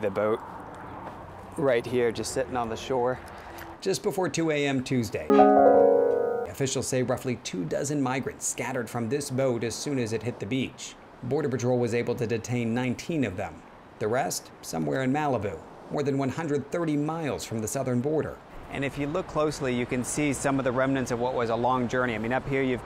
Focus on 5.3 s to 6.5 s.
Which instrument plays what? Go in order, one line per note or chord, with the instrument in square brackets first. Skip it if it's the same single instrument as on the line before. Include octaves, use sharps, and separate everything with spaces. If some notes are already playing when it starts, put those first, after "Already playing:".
Already playing: [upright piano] G#3 C#4 G#4
[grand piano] D#5 F#5
C#5 F5
B4
A#4 C#5